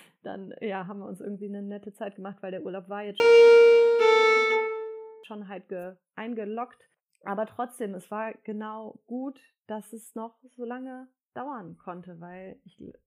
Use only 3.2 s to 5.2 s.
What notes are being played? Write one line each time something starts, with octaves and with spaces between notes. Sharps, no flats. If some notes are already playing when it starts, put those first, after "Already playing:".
Already playing: A#4
A4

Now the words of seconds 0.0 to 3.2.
dann, ja, haben wir uns irgendwie eine nette Zeit gemacht, weil der Urlaub war jetzt